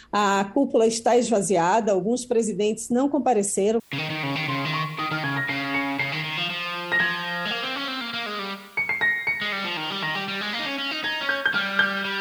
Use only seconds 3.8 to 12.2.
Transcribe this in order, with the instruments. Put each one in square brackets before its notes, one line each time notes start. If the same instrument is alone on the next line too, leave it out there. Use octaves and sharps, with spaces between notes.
[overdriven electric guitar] C#3
D#3
D#3
C#3
D#3
[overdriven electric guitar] C#3 [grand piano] C6
[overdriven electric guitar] D#3
[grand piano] C#6
[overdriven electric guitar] D#3 [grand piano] D#6
[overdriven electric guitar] D#3 [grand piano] F6
[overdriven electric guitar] C#3 [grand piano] G#6
[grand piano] A#6
[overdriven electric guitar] C#3 [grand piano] C7
[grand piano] C#7
[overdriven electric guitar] C#3 [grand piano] C7
[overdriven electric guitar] D#3
D#3
F3
F3
[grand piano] A#6
[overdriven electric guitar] F3 [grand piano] G#6
[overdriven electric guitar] G#3
A#3
C4
C#4
C4
A#3
A#3
G#3
G3
[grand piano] C#7
C7
A#6
C#7
[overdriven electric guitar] G#3
G3
F3
D#3
G3
[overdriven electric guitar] D#3 [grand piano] A#6
[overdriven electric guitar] G3
G3
G#3
A#3
D#4
C#4
C#4
D#4
[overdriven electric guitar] D#4 [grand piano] G#6
[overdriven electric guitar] C#4
[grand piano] G6
G6
[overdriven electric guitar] G3 [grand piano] F6
[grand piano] G6
[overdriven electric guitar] G3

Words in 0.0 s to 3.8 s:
A cúpula está esvaziada, alguns presidentes não compareceram,